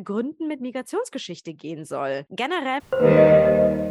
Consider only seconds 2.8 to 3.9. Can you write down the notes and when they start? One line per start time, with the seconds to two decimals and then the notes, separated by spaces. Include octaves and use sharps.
2.93 C5
2.99 D#2 D#3 G3 B4
3.17 D#5
3.27 C5
3.46 D#5